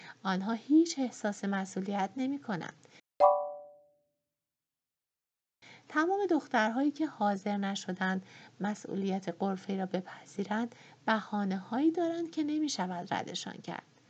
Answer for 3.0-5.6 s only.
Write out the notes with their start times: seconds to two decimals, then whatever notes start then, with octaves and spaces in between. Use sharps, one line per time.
3.20 D5 F#5 G5 B5 C#6 D6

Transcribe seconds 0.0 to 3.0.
آنها هیچ احساس مسئولیت نمی کنند